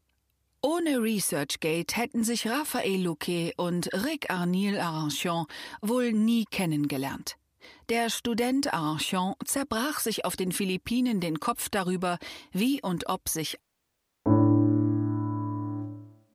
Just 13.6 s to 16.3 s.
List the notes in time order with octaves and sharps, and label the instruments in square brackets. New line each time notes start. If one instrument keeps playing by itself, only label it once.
[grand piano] A2 D4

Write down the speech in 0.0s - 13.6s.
Ohne ResearchGate hätten sich Raphael Luque und Rick Arnil Aranchon wohl nie kennengelernt. Der Student Aranchon zerbrach sich auf den Philippinen den Kopf darüber, wie und ob sich